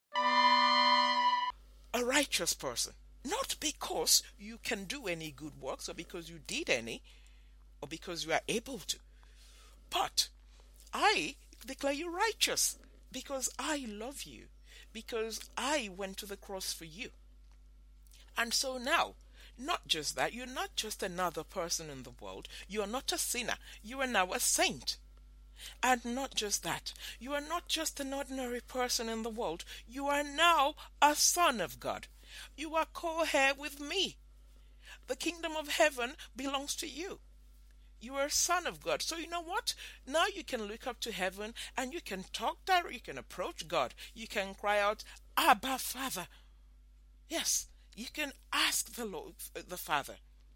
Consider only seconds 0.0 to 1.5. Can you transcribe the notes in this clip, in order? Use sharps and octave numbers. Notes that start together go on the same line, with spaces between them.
B3 D5 B5 C6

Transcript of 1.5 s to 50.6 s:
a righteous person. Not because you can do any good works or because you did any or because you are able to. But I declare you righteous because I love you, because I went to the cross for you. And so now, not just that, you're not just another person in the world. You are not a sinner. You are now a saint. And not just that, you are not just an ordinary person in the world. You are now a son of God. You are co heir with me. The kingdom of heaven belongs to you. You are a son of God. So you know what? Now you can look up to heaven and you can talk direct. You can approach God. You can cry out, Abba, Father. Yes, you can ask the Lord, the Father,